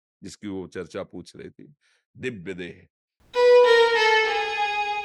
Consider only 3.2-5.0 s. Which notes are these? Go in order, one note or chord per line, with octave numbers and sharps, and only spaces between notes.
B4
A#4
A4
G#4